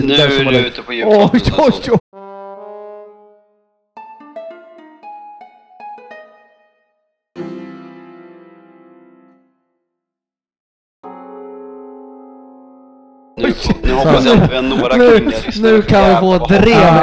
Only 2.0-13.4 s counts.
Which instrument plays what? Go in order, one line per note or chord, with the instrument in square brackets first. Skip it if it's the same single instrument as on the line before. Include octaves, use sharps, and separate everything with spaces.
[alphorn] G3
G#3
[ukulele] A5
D4
E5
F4
D#4
G#5
F#5
G#5
B4
D#5
[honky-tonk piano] E3 F3 G3 C4
[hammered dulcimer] F#3 C4 G#4 A4